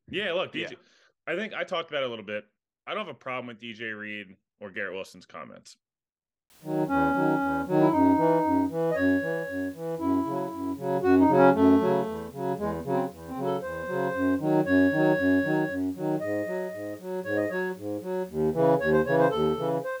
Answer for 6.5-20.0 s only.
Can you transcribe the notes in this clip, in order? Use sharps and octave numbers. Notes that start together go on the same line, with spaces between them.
D#3 F#3
E2 C#4
D#3 F#3
E2
D#3 F#3
E4
F#2 D#4
E3
F#2
E3
D#5
F#2 C#5
E3
F#2
E3
F#2 E4
C#3 F#3
F#2
C#3 F#3
F#2 F#4
D#4
C#3 F#3
C#4
F#2 A3
C#3 F#3
E2
C#3 F#3
E2 G#3
C#3 F#3
C4
E2
C4
C#3 F#3
A4
E2 C5
C#3 F#3
F#2
D#3 F#3
F#2 C#5
D#3 F#3
F#2
D#3 F#3
F#2
D#3 F#3
G#2 D#5
F#3
G#2
F#3
G#2 C#5
D#5
F#3 C#5
G#2
F#3
D#2
C#3 E3
D#2 C#5
C5
C#3 E3 C#5
C5
D#2 A4
C#3 E3
C5